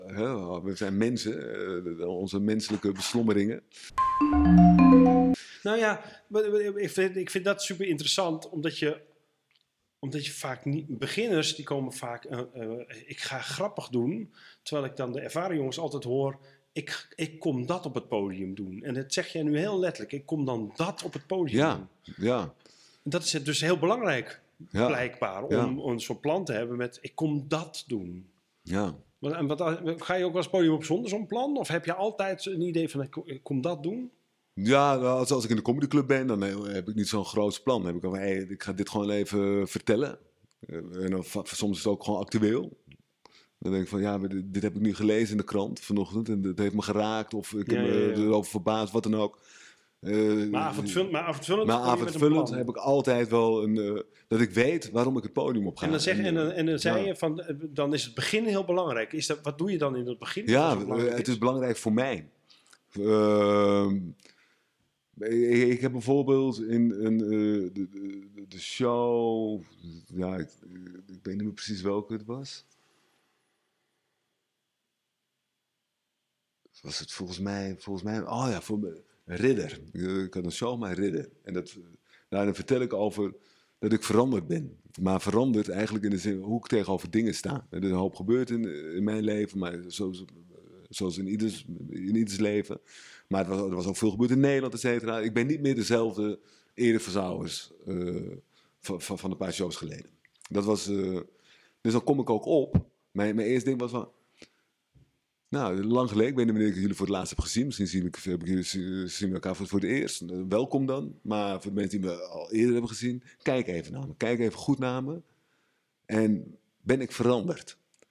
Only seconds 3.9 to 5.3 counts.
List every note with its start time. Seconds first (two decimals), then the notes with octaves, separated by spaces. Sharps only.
3.98 C6
4.21 D4
4.33 D2
4.45 F3
4.58 F5
4.79 C4
4.92 B4
5.06 F#5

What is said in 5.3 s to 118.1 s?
Nou ja, ik vind, ik vind dat super interessant, omdat je, omdat je vaak niet. Beginners die komen vaak. eh, eh, ik ga grappig doen, terwijl ik dan de ervaren jongens altijd hoor. Ik, ik kom dat op het podium doen. En dat zeg jij nu heel letterlijk. Ik kom dan dat op het podium Ja, doen. ja, Dat is het dus heel belangrijk, Ja. blijkbaar, om, om zo'n plan te hebben met ik kom dat doen. ja. En wat, ga je ook wel eens podium op zonder zo'n plan? Of heb je altijd een idee van ik kom dat doen? Ja, nou, als, als ik in de comedyclub ben, dan eh, heb ik niet zo'n groot plan. Dan heb ik van, hey, ik ga dit gewoon even vertellen. Eh, En dan, soms is het ook gewoon actueel. Dan denk ik van, ja, dit, dit heb ik nu gelezen in de krant vanochtend. En dat heeft me geraakt. Of ik Ja, heb me ja, ja. erover verbaasd, wat dan ook. Eh, Maar avondvullend, maar avondvullend, maar heb ik altijd wel een... dat ik weet waarom ik het podium op ga. En dan, zeg, en, dan, en dan zei ja. je van, dan is het begin heel belangrijk. Is dat, wat doe je dan in het begin? Ja, het is belangrijk voor mij. Ehm, ik, heb bijvoorbeeld in een, eh, de, de, de show, ja, ik, weet niet meer precies welke het was. Was het volgens mij, volgens mij, oh ja, voor Ridder. Ik had een show met Ridder. En dat, daarin vertel ik over dat ik veranderd ben. Maar veranderd eigenlijk in de zin hoe ik tegenover dingen sta. Er is een hoop gebeurd in, in mijn leven, maar zoals, zoals in, ieders, leven. Maar het was, er was ook veel gebeurd in Nederland, et cetera. Ik ben niet meer dezelfde Erik Verzouwers eh van, van, van een paar shows geleden. Dat was, eh, dus dan kom ik ook op. Mijn, mijn eerste ding was van, nou, lang geleden. Ik weet niet ik jullie voor het laatst heb gezien. Misschien zien ik jullie, zien we elkaar voor, voor het eerst. Eh, Welkom dan. Maar voor de mensen die me al eerder hebben gezien, kijk even naar me. Kijk even goed naar me. En ben ik veranderd?